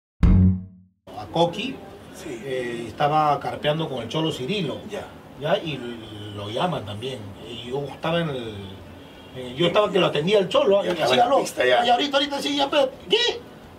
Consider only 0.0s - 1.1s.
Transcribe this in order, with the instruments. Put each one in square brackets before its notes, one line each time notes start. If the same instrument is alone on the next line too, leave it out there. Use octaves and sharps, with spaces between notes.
[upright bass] F#2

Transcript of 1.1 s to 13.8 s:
a Coqui Sí. eh, estaba carpeando con el Cholo Cirilo. Ya. ¿ya? Y lo llaman también. Y yo estaba en el. eh, yo estaba que lo atendía el cholo. Ya Y la habló. pista ya. Ahorita, ahorita sí, ya, pero, ¿qué?